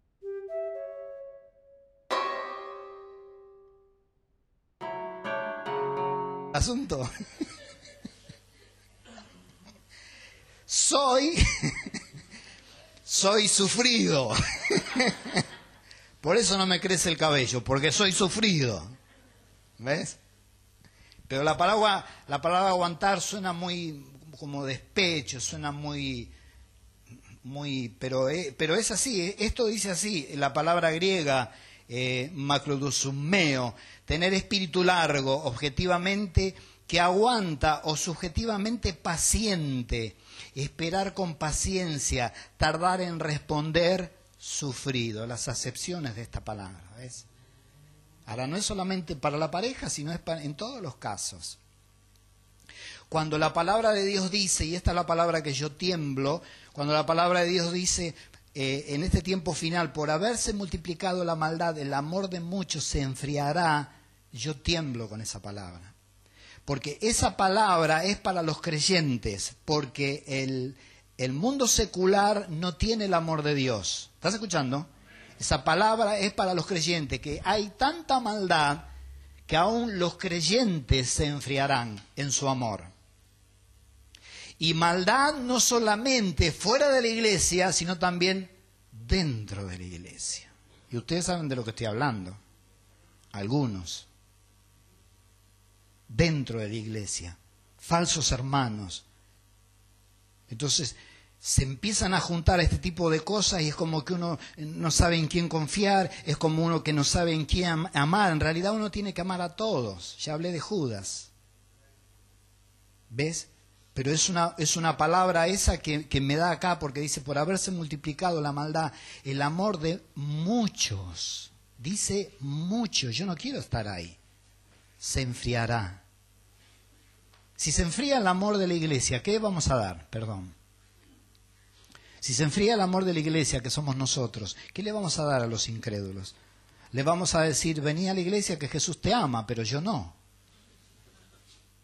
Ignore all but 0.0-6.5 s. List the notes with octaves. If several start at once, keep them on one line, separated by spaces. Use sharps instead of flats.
G4
E5
C#5
G4 C5 C#5 D#5
F#3 E4
D4 E4 C#5 G5
C#3 F#3 F#5
F#3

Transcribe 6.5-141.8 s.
asunto? soy, soy sufrido. Por eso no me crece el cabello, porque soy sufrido. ¿Ves? Pero la palabra, la palabra aguantar suena muy como despecho, suena muy, muy, pero, eh, pero es así, eh, esto dice así, la palabra griega, eh, tener espíritu largo, objetivamente, que aguanta o subjetivamente paciente, esperar con paciencia, tardar en responder, sufrido, las acepciones de esta palabra. ¿ves? Ahora, no es solamente para la pareja, sino es en todos los casos. Cuando la palabra de Dios dice, y esta es la palabra que yo tiemblo, cuando la palabra de Dios dice, eh, en este tiempo final, por haberse multiplicado la maldad, el amor de muchos se enfriará, yo tiemblo con esa palabra porque esa palabra es para los creyentes, porque el, el mundo secular no tiene el amor de Dios. ¿Estás escuchando? Esa palabra es para los creyentes, que hay tanta maldad que aún los creyentes se enfriarán en su amor. Y maldad no solamente fuera de la iglesia, sino también dentro de la iglesia. Y ustedes saben de lo que estoy hablando. Algunos dentro de la iglesia, falsos hermanos. Entonces se empiezan a juntar este tipo de cosas y es como que uno no sabe en quién confiar, es como uno que no sabe en quién amar. En realidad uno tiene que amar a todos. Ya hablé de Judas. ¿Ves? Pero es una, es una palabra esa que, que me da acá porque dice, por haberse multiplicado la maldad, el amor de muchos. Dice muchos, yo no quiero estar ahí se enfriará. Si se enfría el amor de la iglesia, ¿qué vamos a dar? Perdón. Si se enfría el amor de la iglesia, que somos nosotros, ¿qué le vamos a dar a los incrédulos? Le vamos a decir, vení a la iglesia que Jesús te ama, pero yo no.